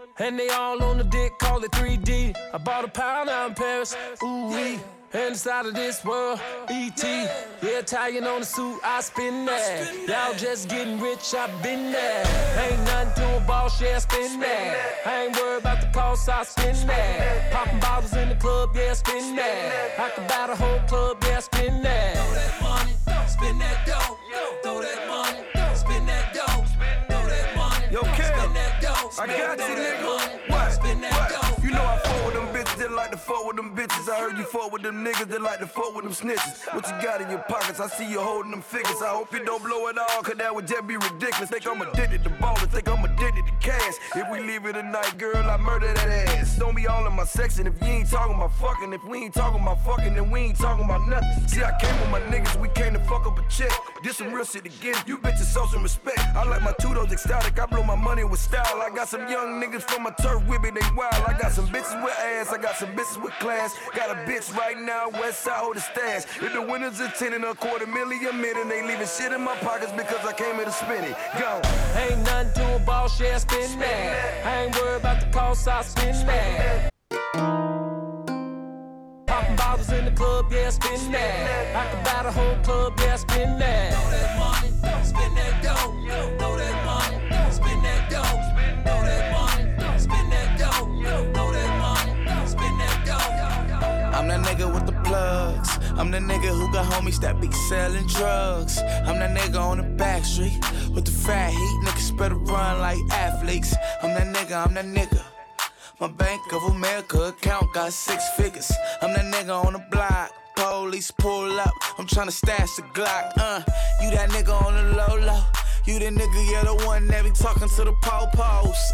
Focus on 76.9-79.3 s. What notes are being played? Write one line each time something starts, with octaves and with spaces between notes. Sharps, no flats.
A#4 B4 D5
E3 D#4
C4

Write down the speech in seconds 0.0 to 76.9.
And they all on the dick, call it 3D. I bought a pound out in Paris, ooh wee. And inside of this world, ET. Yeah, Italian on the suit, I spin that. Y'all just getting rich, I been there. Ain't nothing to a boss, yeah, spin that. I ain't worried about the cost, I spin that. Popping bottles in the club, yeah, spin that. I could buy the whole club, yeah, spin that. Throw that money, spin that dough. Throw that money, spin that dough. Throw that money, spin that dough. I got you, nigga. Fuck with them bitches. I heard you fuck with them niggas that like to fuck with them snitches. What you got in your pockets? I see you holding them figures. I hope you don't blow it all, cause that would just be ridiculous. Think I'm addicted to ballin', think I'm addicted to cash. If we leave it tonight, girl, I murder that ass. Don't be all in my section if you ain't talking about fucking. If we ain't talking about fucking, then we ain't talking about nothing. See, I came with my niggas, we came to fuck up a check. This some real shit to get. You bitches show some respect. I like my tutos ecstatic, I blow my money with style. I got some young niggas from my turf with me, they wild. I got some bitches with ass, I got some bitches with class. Got a bitch right now, west side hold the stash. If the winners are 10 and a quarter million a minute, they leaving shit in my pockets because I came here to spin it. Go. Ain't nothing to a boss, yeah, spin that. I ain't worried about the cost, I spin that.